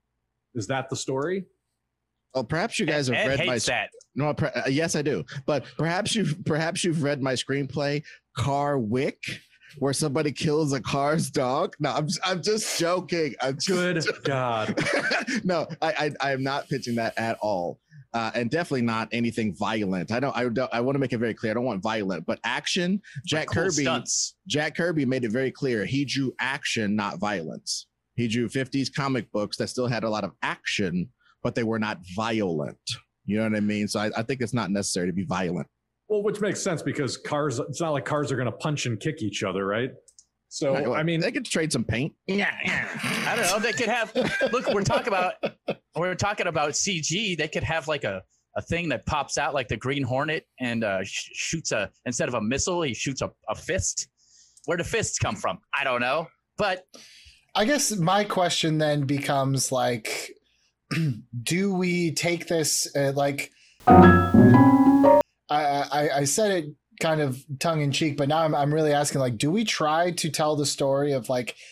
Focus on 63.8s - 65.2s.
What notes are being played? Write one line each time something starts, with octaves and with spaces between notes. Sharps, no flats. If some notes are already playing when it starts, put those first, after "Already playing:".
F#2 F3 B3 F5 F#5 D#6
E6 G#6
A1 B2
C4 C#4 B5
C#4
C#5 D5 A#5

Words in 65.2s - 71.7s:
I, I, I said it kind of tongue in cheek, but now I'm, I'm really asking like, do we try to tell the story of like